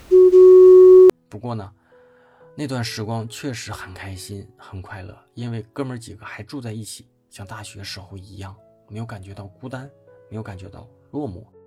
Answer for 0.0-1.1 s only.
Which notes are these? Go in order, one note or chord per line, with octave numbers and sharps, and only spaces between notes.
F#4
F#4